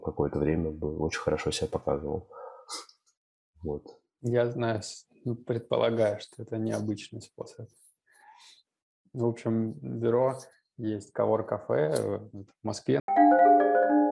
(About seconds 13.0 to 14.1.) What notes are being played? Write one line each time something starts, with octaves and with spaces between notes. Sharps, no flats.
G5
D4 F5
C5
F5
G#4
G#4 D5
C5
D5
D4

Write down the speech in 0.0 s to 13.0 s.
какое-то время был, очень хорошо себя показывал. Вот. Я знаю, ну, предполагаю, что это необычный способ. В общем, бюро есть Кавор-кафе в Москве